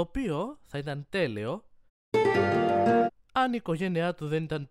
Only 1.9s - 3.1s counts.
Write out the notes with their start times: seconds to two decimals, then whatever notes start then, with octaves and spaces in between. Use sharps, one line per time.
2.14 A4
2.25 G4
2.34 G2 F4
2.52 D#3 A#3
2.69 G2
2.86 D#3 A#3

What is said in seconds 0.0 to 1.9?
οποίο θα ήταν τέλειο